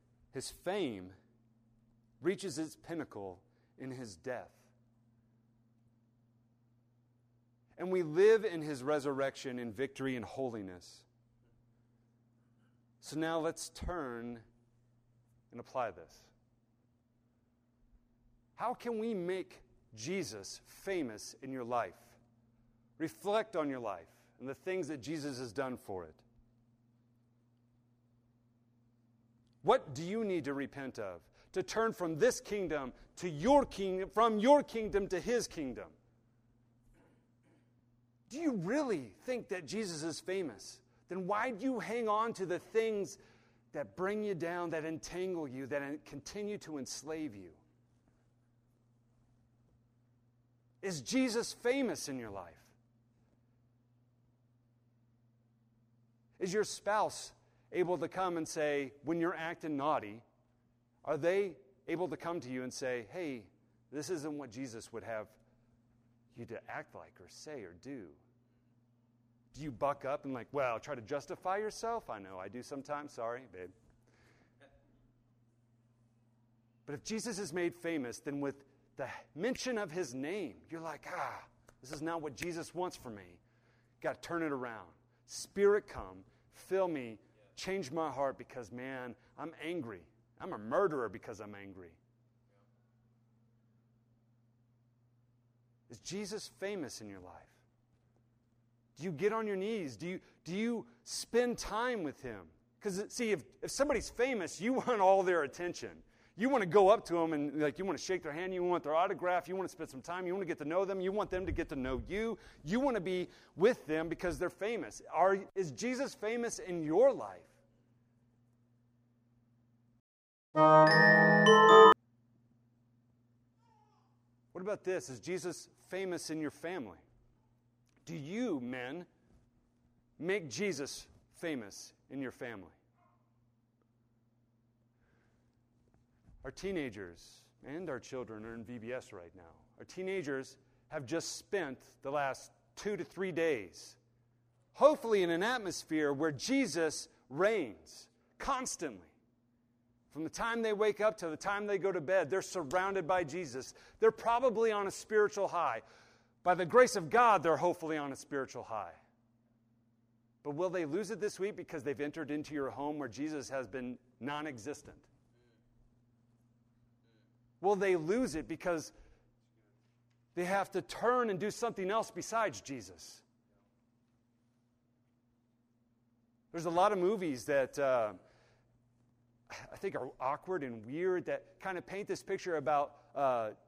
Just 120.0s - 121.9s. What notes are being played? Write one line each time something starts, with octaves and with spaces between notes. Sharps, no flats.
D#3 D#4 D#5
E3 G#3 A6 A#6
A4 C6
G3 E4 D#6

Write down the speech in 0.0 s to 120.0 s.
his fame reaches its pinnacle in his death. And we live in his resurrection in victory and holiness. So now let's turn and apply this. How can we make Jesus famous in your life? Reflect on your life and the things that Jesus has done for it. What do you need to repent of? To turn from this kingdom to your kingdom, from your kingdom to his kingdom. Do you really think that Jesus is famous? Then why do you hang on to the things that bring you down, that entangle you, that continue to enslave you? Is Jesus famous in your life? Is your spouse able to come and say, when you're acting naughty, are they able to come to you and say, hey, this isn't what Jesus would have you to act like or say or do? Do you buck up and, like, well, try to justify yourself? I know I do sometimes. Sorry, babe. But if Jesus is made famous, then with the mention of his name, you're like, ah, this is not what Jesus wants for me. Got to turn it around. Spirit, come, fill me Change my heart because, man, I'm angry. I'm a murderer because I'm angry. Is Jesus famous in your life? Do you get on your knees? Do you, do you spend time with him? Because, see, if, if somebody's famous, you want all their attention. You want to go up to them and like you want to shake their hand, you want their autograph, you want to spend some time, you want to get to know them, you want them to get to know you. You want to be with them because they're famous. Are, is Jesus famous in your life?